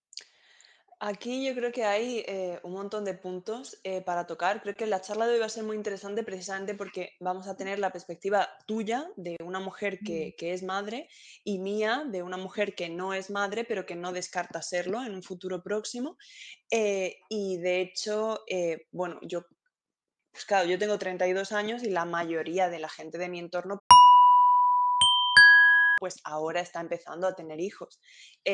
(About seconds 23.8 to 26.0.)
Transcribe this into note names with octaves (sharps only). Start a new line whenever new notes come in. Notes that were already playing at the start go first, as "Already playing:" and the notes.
B5
G7
G#6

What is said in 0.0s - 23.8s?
Aquí yo creo que hay eh, un montón de puntos eh, para tocar. Creo que la charla de hoy va a ser muy interesante precisamente porque vamos a tener la perspectiva tuya de una mujer que, es madre y mía de una mujer que no es madre pero que no descarta serlo en un futuro próximo. Eh, y de hecho, bueno, yo pues claro, yo tengo 32 años y la mayoría de la gente de mi entorno